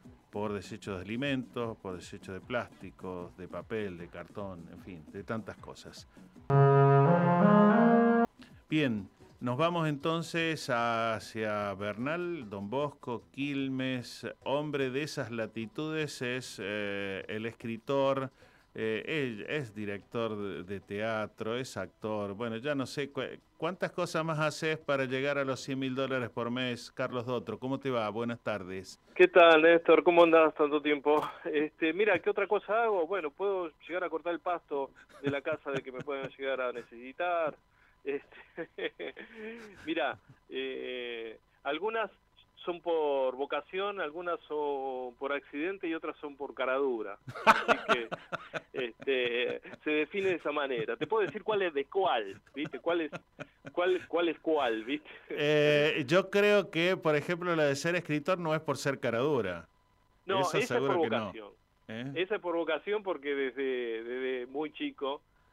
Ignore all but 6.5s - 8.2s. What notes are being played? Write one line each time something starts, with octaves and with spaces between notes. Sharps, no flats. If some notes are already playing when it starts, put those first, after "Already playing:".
Already playing: C#3
F3
G#3
A#3